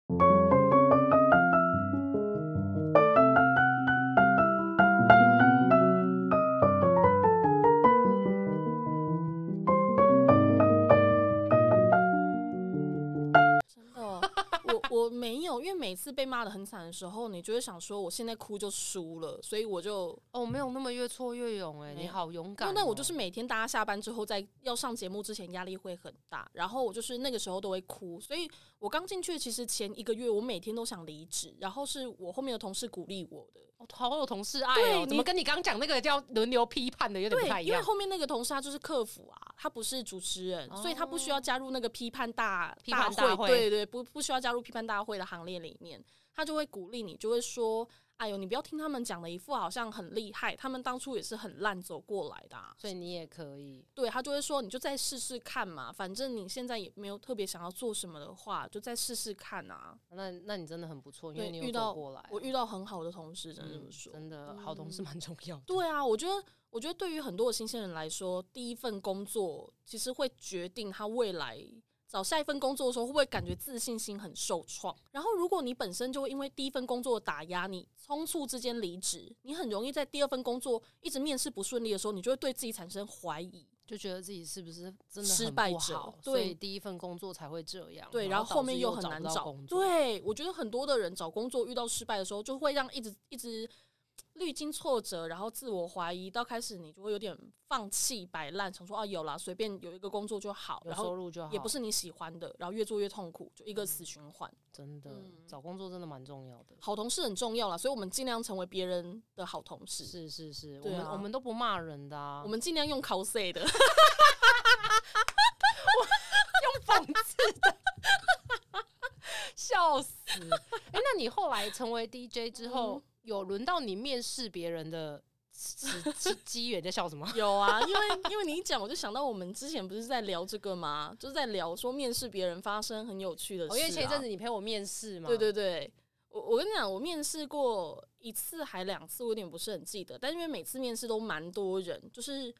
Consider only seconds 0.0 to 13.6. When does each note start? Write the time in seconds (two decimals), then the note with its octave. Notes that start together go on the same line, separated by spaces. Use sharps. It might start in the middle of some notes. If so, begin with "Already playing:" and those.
0.10 F2
0.20 C#5 C#6
0.30 G3
0.51 C#3 C5 C6
0.71 C4 C#5 C#6
0.91 C#3 D5 D6
1.12 C4 D#5 D#6
1.32 F3 F5 F6
1.52 C4 E5 E6
1.73 G2
1.93 C#4
2.14 G#3
2.34 D#3
2.55 G2
2.75 D#3
2.95 A3 D5 D6
3.16 C3 E5 E6
3.36 C3 F5 F6
3.56 C3 F#5 F#6
3.78 C3
3.87 F#5 F#6
3.97 C3
4.17 G3 F5 F6
4.38 E4 E5 E6
4.59 E4
4.79 G3 F5 F6
4.99 A#2
5.10 F5 F6
5.20 B3
5.39 C3 F#5 F#6
5.61 F#3
5.70 E5 E6
5.81 F#3
6.01 C3
6.22 C3
6.31 D#5 D#6
6.42 C3
6.62 G2 D5 D6
6.82 F3 C#5 C#6
6.96 A#5
7.03 G2 B4 B5
7.23 F3 A4 A5
7.43 D3 G#4 G#5
7.64 D3 A#4 A#5
7.84 A#3 B4 B5
8.05 G3
8.25 G3
8.46 D#3
8.66 A#3
8.86 D#3
9.07 E3
9.27 E3
9.48 G3
9.67 G3 C5 C6
9.88 A#3
9.98 C#5 C#6
10.09 C3
10.28 G#2 D5 D6
10.49 A#3
10.60 D#5 D#6
10.70 A#3
10.90 G#2 D5 D6
11.11 G#2
11.30 G#2
11.51 A#2 D#5 D#6
11.71 F#3 D#5 D#6
11.92 F#3 F5 F6
12.13 D4
12.33 A#3
12.53 F#3
12.73 D3
12.94 D3
13.15 D3
13.34 D3 F5 F6